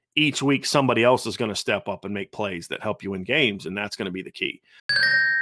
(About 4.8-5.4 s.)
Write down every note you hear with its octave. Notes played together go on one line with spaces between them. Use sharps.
G#6
G6
A#6